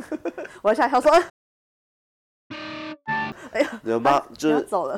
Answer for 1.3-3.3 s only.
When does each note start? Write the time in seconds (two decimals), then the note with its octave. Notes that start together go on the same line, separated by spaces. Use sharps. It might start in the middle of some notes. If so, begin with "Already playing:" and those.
2.51 D#4 D5
3.08 D2 G4 A5